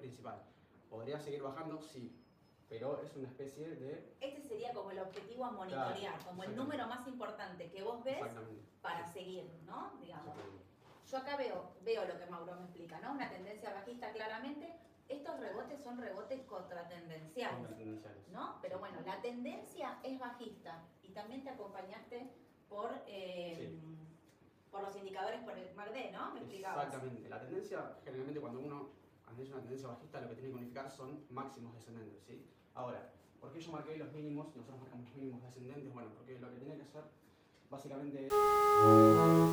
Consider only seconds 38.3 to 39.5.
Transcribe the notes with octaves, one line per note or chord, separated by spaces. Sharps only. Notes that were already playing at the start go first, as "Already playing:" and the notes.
Already playing: G#4
A2
E3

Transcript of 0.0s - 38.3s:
principal. ¿Podría seguir bajando? Sí, pero es una especie de... Este sería como el objetivo a monitorear, como el número más importante que vos ves para seguir, ¿no? Digamos. Yo acá veo, veo lo que Mauro me explica, ¿no? Una tendencia bajista claramente. Estos rebotes son rebotes contratendenciales, contratendenciales. ¿no? Pero bueno, la tendencia es bajista y también te acompañaste por, eh, por los indicadores por el MACD, ¿no? ¿Me Exactamente. La tendencia, generalmente cuando uno analiza una tendencia bajista, lo que tiene que unificar son máximos descendentes, ¿sí? Ahora, ¿por qué yo marqué los mínimos? Nosotros marcamos los mínimos descendentes. Bueno, porque lo que tiene que hacer básicamente